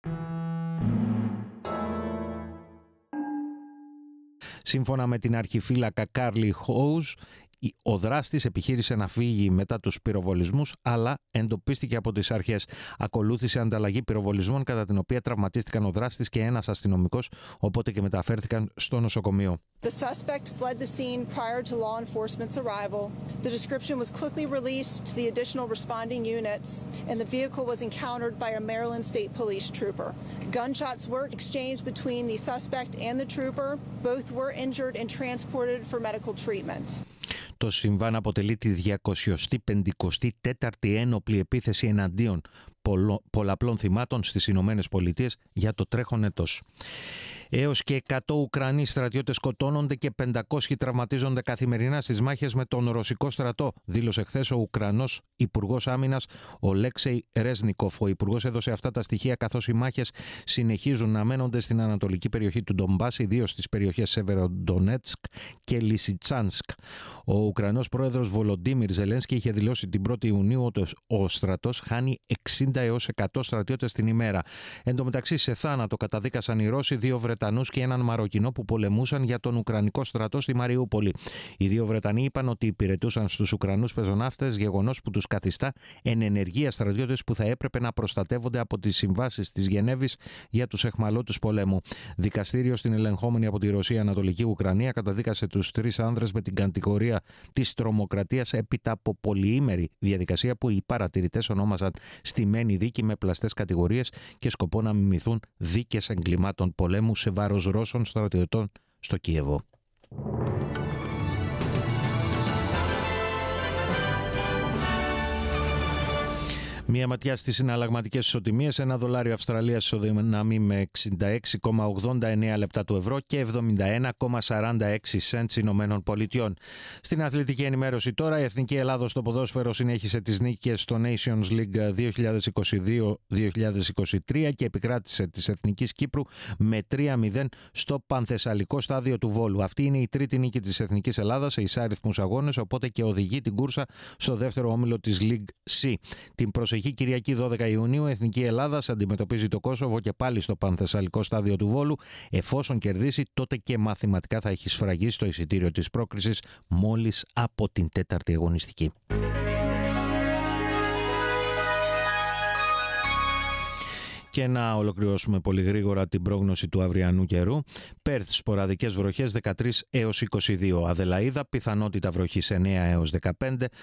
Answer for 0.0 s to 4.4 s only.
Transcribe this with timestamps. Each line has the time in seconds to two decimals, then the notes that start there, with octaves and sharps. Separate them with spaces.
0.06 E3
0.81 A2 G3 G#3 A#3
1.65 E2 A#2 G#3 A3 E4 C#5 E6
3.13 D4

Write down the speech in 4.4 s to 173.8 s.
Σύμφωνα με την αρχιφύλακα Κάρλι Χόουζ, ο δράστης επιχείρησε να φύγει μετά τους πυροβολισμούς, αλλά εντοπίστηκε από τις αρχές. Ακολούθησε ανταλλαγή πυροβολισμών κατά την οποία τραυματίστηκαν ο δράστης και ένας αστυνομικός, οπότε και μεταφέρθηκαν στο νοσοκομείο. The suspect fled the scene prior to law enforcement's arrival. The description was quickly released to the additional responding units, and the vehicle was encountered by a Maryland State Police trooper. Gunshots were exchanged between the suspect and the trooper. Both were injured and transported for medical treatment. Το συμβάν αποτελεί τη 254η ένοπλη επίθεση εναντίον πολλαπλών θυμάτων στις Ηνωμένες Πολιτείες για το τρέχον έτος. Έως και 100 Ουκρανοί στρατιώτες σκοτώνονται και 500 τραυματίζονται καθημερινά στις μάχες με τον Ρωσικό στρατό, δήλωσε χθες ο Ουκρανός Υπουργός Άμυνας, ο Λέξεϊ Ρέσνικοφ. Ο Υπουργός έδωσε αυτά τα στοιχεία καθώς οι μάχες συνεχίζουν να μένονται στην ανατολική περιοχή του Ντομπάς, ιδίως στις περιοχές Σεβεροντονέτσκ και Λισιτσάνσκ. Ο Ουκρανός πρόεδρος Βολοντίμιρ Ζελένσκι είχε δηλώσει την 1η Ιουνίου ότι ο στρατός χάνει 60 έως 100 στρατιώτες την ημέρα. Εν τω μεταξύ, σε θάνατο καταδίκασαν οι Ρώσοι δύο Βρετανούς και έναν Μαροκινό που πολεμούσαν για τον Ουκρανικό στρατό στη Μαριούπολη. Οι δύο Βρετανοί είπαν ότι υπηρετούσαν στους Ουκρανούς πεζοναύτες, γεγονός που τους καθιστά εν ενεργεία στρατιώτες που θα έπρεπε να προστατεύονται από τις συμβάσεις της Γενέβης για τους εχμαλώτους πολέμου. Δικαστήριο στην ελεγχόμενη από τη Ρωσία Ανατολική Ουκρανία καταδίκασε τους τρεις άνδρες με την κατηγορία της τρομοκρατίας έπειτα από πολυήμερη διαδικασία που οι παρατηρητές ονόμασαν στημένη εκτεταμένη δίκη με πλαστές κατηγορίες και σκοπό να μιμηθούν δίκες εγκλημάτων πολέμου σε βάρος Ρώσων στρατιωτών στο Κίεβο. Μία ματιά στις συναλλαγματικές ισοτιμίες. Ένα δολάριο Αυστραλίας ισοδυναμεί με 66,89 λεπτά του ευρώ και 71,46 σέντ Ηνωμένων Πολιτειών. Στην αθλητική ενημέρωση τώρα, η Εθνική Ελλάδα στο ποδόσφαιρο συνέχισε τις νίκες στο Nations League 2022-2023 και επικράτησε της Εθνικής Κύπρου με 3-0 στο Πανθεσσαλικό στάδιο του Βόλου. Αυτή είναι η τρίτη νίκη της Εθνικής Ελλάδας σε εισάριθμου αγώνες, οπότε και οδηγεί την κούρσα στο δεύτερο όμιλο της League C. Την προσεχή Κυριακή 12 Ιουνίου, Εθνική Ελλάδα αντιμετωπίζει το Κόσοβο και πάλι στο Πανθεσσαλικό στάδιο του Βόλου. Εφόσον κερδίσει, τότε και μαθηματικά θα έχει σφραγίσει το εισιτήριο της πρόκρισης μόλις από την τέταρτη αγωνιστική. Και να ολοκληρώσουμε πολύ γρήγορα την πρόγνωση του αυριανού καιρού. Πέρθ, σποραδικές βροχές 13 έως 22. Αδελαίδα, πιθανότητα βροχής 9 έως 15.